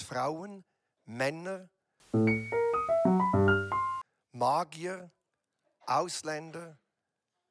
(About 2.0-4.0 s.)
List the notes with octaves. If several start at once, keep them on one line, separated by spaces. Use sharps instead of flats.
A2
C#7
A#4
D#6
E5
F#3
B5
G2
F6
C6